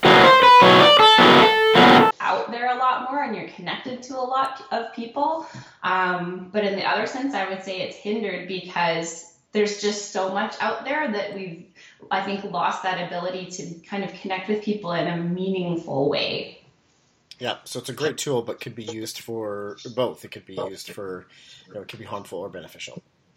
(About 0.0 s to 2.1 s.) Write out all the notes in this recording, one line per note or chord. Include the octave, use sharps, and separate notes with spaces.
E2 B2 F#3 A#3
C5
B4
E2 B2 F#3 C#5
D5
A4
E2 B2 F#3 A#3
E2 B2 F#3 A#3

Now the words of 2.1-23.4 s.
out there a lot more and you're connected to a lot of people. Um, but in the other sense, I would say it's hindered because there's just so much out there that we've, I think, lost that ability to kind of connect with people in a meaningful way. Yeah, so it's a great tool, but could be used for both. It could be used for, you know, it could be harmful or beneficial.